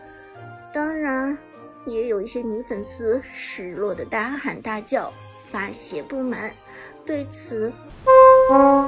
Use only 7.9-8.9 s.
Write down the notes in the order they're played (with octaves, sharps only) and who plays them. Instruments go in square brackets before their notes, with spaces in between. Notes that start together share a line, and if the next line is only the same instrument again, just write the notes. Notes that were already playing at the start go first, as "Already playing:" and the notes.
[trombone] C5
C#4